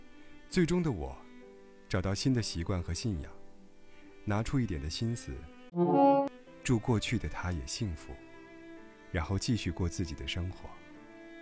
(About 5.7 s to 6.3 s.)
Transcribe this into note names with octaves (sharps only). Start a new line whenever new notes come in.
F3
D3
C#4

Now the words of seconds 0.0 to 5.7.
最终的我，找到新的习惯和信仰，拿出一点的心思，